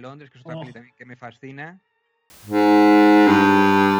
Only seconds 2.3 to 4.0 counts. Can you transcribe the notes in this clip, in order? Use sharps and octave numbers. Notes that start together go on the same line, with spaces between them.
G#2
G2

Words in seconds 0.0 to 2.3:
Londres, que es otra Oh. peli también que me fascina.